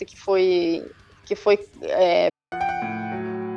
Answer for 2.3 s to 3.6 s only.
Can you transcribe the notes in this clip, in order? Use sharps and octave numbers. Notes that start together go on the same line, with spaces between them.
F3 F#5
G5
F#5
A2
F#3